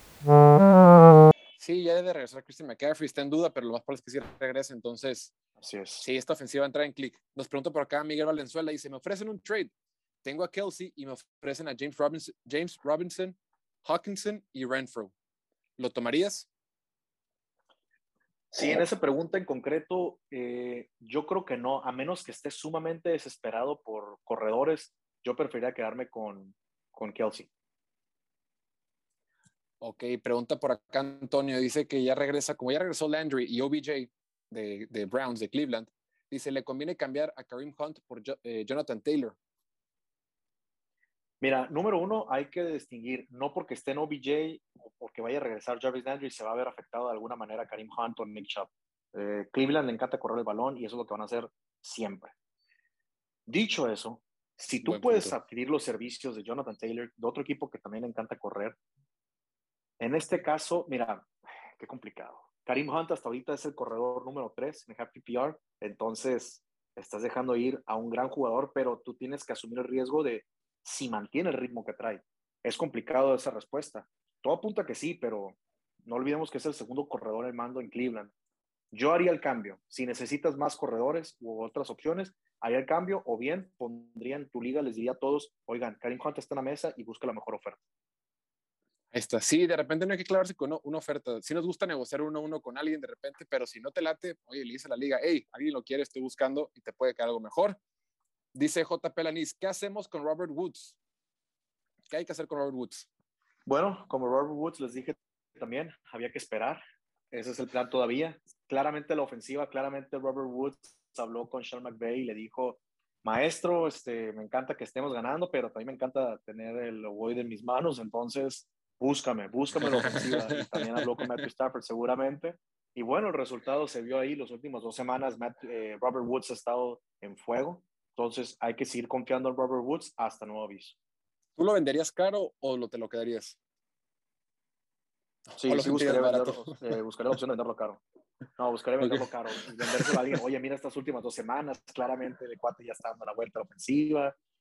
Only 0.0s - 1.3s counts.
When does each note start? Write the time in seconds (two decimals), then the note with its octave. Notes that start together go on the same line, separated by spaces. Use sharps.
0.23 D3
0.58 G3
0.72 F#3
0.86 F3
0.99 E3
1.13 D#3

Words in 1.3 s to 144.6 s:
Sí, ya debe regresar Christian McCaffrey, está en duda, pero lo más probable es que sí regrese, entonces. Así es. Sí, esta ofensiva entra en clic. Nos pregunta por acá Miguel Valenzuela, dice, me ofrecen un trade. Tengo a Kelsey y me ofrecen a James Robinson, James Robinson Hawkinson y Renfro. ¿Lo tomarías? Sí, en esa pregunta en concreto, eh, yo creo que no, a menos que esté sumamente desesperado por corredores, yo preferiría quedarme con, con Kelsey. Ok, pregunta por acá Antonio, dice que ya regresa, como ya regresó Landry y OBJ de, de Browns, de Cleveland, dice, le conviene cambiar a Kareem Hunt por eh, Jonathan Taylor. Mira, número uno, hay que distinguir, no porque esté en OBJ o porque vaya a regresar Jarvis Landry, se va a ver afectado de alguna manera Karim Hunt o Nick Chubb. Eh, Cleveland le encanta correr el balón y eso es lo que van a hacer siempre. Dicho eso, si tú puedes adquirir los servicios de Jonathan Taylor, de otro equipo que también le encanta correr, en este caso, mira, qué complicado. Karim Hunt hasta ahorita es el corredor número 3 en Happy PR, entonces estás dejando ir a un gran jugador, pero tú tienes que asumir el riesgo de si mantiene el ritmo que trae. Es complicado esa respuesta. Todo apunta que sí, pero no olvidemos que es el segundo corredor en mando en Cleveland. Yo haría el cambio. Si necesitas más corredores u otras opciones, haría el cambio o bien pondría en tu liga, les diría a todos, oigan, Karim Hunt está en la mesa y busca la mejor oferta. Ahí. Sí, de repente no hay que clavarse con una oferta. Si nos gusta negociar uno a uno con alguien de repente, pero si no te late, oye, le dice la liga, hey, alguien lo quiere, estoy buscando y te puede quedar algo mejor. Dice JP Lanis, ¿qué hacemos con Robert Woods? ¿Qué hay que hacer con Robert Woods? Bueno, como Robert Woods les dije también, había que esperar. Ese es el plan todavía. Claramente la ofensiva, claramente Robert Woods habló con Sean McVay y le dijo, maestro, este, me encanta que estemos ganando, pero también me encanta tener el Ovoid en mis manos, entonces búscame, búscame la ofensiva. y también habló con Matthew Stafford seguramente. Y bueno, el resultado se vio ahí. Las últimas dos semanas, eh, Robert Woods ha estado en fuego. Entonces hay que seguir confiando en Robert Woods hasta nuevo aviso. ¿Tú lo venderías caro o lo, te lo quedarías? Sí, sí buscaría, eh, la opción de venderlo caro. No, buscaría venderlo caro. Vendérselo a alguien. Oye, mira estas últimas dos semanas, claramente el cuate ya está dando la vuelta a la ofensiva.